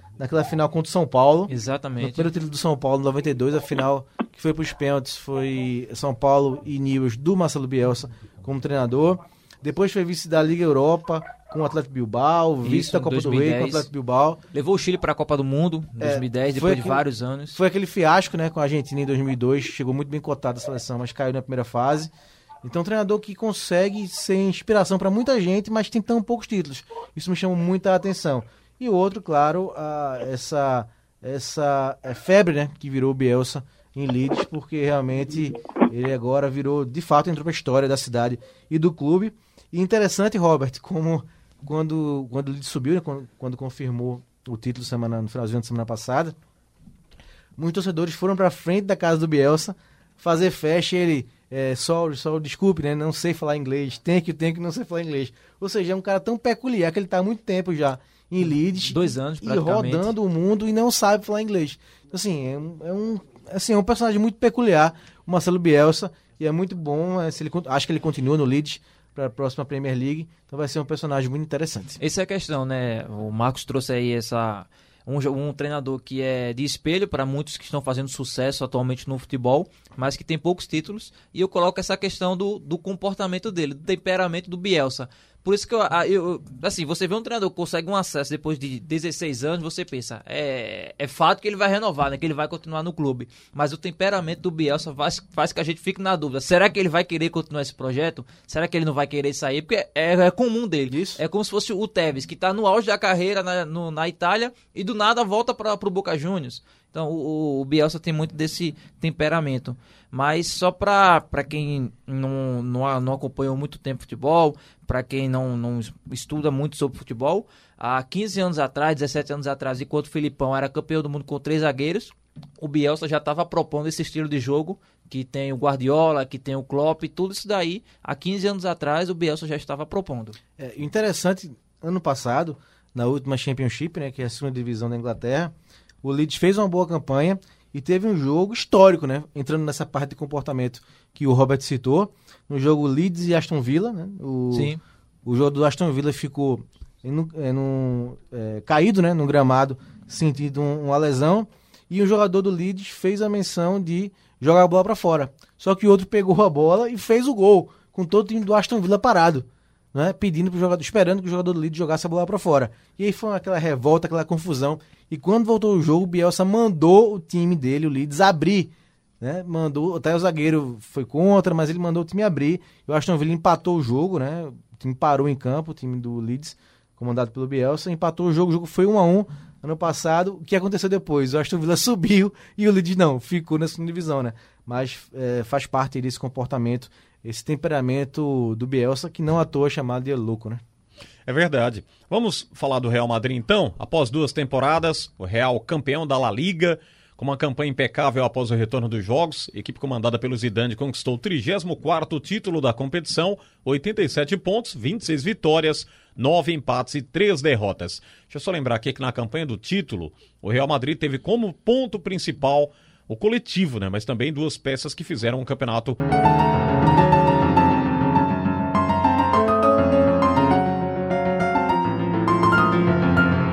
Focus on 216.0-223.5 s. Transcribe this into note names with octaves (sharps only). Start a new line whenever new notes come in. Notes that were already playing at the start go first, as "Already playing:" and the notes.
Already playing: D#2 C#3
A3 F#5
D#2 A5
A3 A#5
F1
C#3
D#2 A#5
F#3 A5
C#3 A5
C#3 A#5
F2
F2 A5
F2
F2
C#3
F#2 A5
F#2
F#2
F#2
F#2 C6
F#2 A#5
C4 A5
C4 A#5
A3 C6
A3 D#6
C#4 D#6
F2
C#4
F2
F2 C6
C#3 A#5
F#3 F#5
F#3
F#3
F#3
F#3 F5
F#3
F#3 F5
C4 A5
F3 A#5
A1
F3
A2
F3 C6
A2 C6
F6
A1 D#6
F3
F#1
F2
F#1 F6
C3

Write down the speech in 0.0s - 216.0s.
naquela final contra o São Paulo. No Exatamente. primeiro título do São Paulo, em 92, a final que foi para os pênaltis foi São Paulo e News do Marcelo Bielsa como treinador. Depois foi vice da Liga Europa com o Atlético Bilbao, vice Isso, da Copa do Rei com o 2010. Atlético Bilbao. Levou o Chile para a Copa do Mundo em É, 2010, foi depois de aquele- vários anos. Foi aquele fiasco, né, com a Argentina em 2002, chegou muito bem cotado a seleção, mas caiu na primeira fase. Então, um treinador que consegue ser inspiração para muita gente, mas tem tão poucos títulos. Isso me chama muita atenção. E o outro, claro, a- essa essa é, febre, né, que virou Bielsa em Leeds, porque realmente ele agora virou, de fato, entrou para a história da cidade e do clube. E interessante, Robert, como quando quando ele subiu, né, quando, quando confirmou o título semana no finalzinho da semana passada, muitos torcedores foram pra frente da casa do Bielsa fazer festa e ele, é, sorry, sorry, desculpe, né, não sei falar inglês, tem que, tem que não sei falar inglês. Ou seja, é um cara tão peculiar que ele tá há muito tempo já em Leeds. Dois anos, E rodando o mundo e não sabe falar inglês. Assim, é um, é um, assim, é um personagem muito peculiar, o Marcelo Bielsa, e é muito bom, é, se ele, acho que ele continua no Leeds para a próxima Premier League, então vai ser um personagem muito interessante. Essa é a questão, né? O Marcos trouxe aí essa um, um treinador que é de espelho para muitos que estão fazendo sucesso atualmente no futebol, mas que tem poucos títulos. E eu coloco essa questão do, do comportamento dele, do temperamento do Bielsa. Por isso que eu, eu- assim, você vê um treinador que consegue um acesso depois de 16 anos, você pensa, é, é fato que ele vai renovar, né? Que ele vai continuar no clube. Mas o temperamento do Bielsa faz, faz que a gente fique na dúvida. Será que ele vai querer continuar esse projeto? Será que ele não vai querer sair? Porque é, é comum dele. Isso. É como se fosse o Tevez, que está no auge da carreira na, no- na Itália e do nada volta para o Boca Juniors. Então o, o Bielsa tem muito desse temperamento. Mas só para quem não, não, não acompanhou muito tempo futebol, para quem não, não estuda muito sobre futebol, há 15 anos atrás, 17 anos atrás, enquanto o Filipão era campeão do mundo com três zagueiros, o Bielsa já estava propondo esse estilo de jogo, que tem o Guardiola, que tem o Klopp, tudo isso daí, há 15 anos atrás, o Bielsa já estava propondo. É, interessante, ano passado, na última Championship, né, que é a segunda divisão da Inglaterra, o Leeds fez uma boa campanha e teve um jogo histórico, né, entrando nessa parte de comportamento que o Robert citou, no jogo Leeds e Aston Villa, né, o, Sim. o jogo do Aston Villa ficou um- é, num, é, caído, né, no gramado, sentindo um- uma lesão, e o jogador do Leeds fez a menção de jogar a bola para fora. Só que o outro pegou a bola e fez o gol, com todo o time do Aston Villa parado né, pedindo pro jogador, esperando que o jogador do Leeds jogasse a bola para fora. E aí foi aquela revolta, aquela confusão. E quando voltou o jogo, o Bielsa mandou o time dele, o Leeds, abrir. Né, mandou, até o zagueiro foi contra, mas ele mandou o time abrir. E o Aston Villa empatou o jogo, né? O time parou em campo, o time do Leeds, comandado pelo Bielsa, empatou o jogo, o jogo foi 1 a 1 ano passado. O que aconteceu depois? O Aston Villa subiu e o Leeds não, ficou na segunda divisão, né? Mas é, faz parte desse comportamento, esse temperamento do Bielsa, que não à toa é chamado de louco, né? É verdade. Vamos falar do Real Madrid então? Após duas temporadas, o Real campeão da La Liga, Com uma campanha impecável após o retorno dos jogos, a equipe comandada pelo Zidane conquistou o 34º título da competição, 87 pontos, 26 vitórias, 9 empates e 3 derrotas. Deixa eu só lembrar aqui que na campanha do título, o Real Madrid teve como ponto principal o coletivo, né? Mas também duas peças que fizeram um campeonato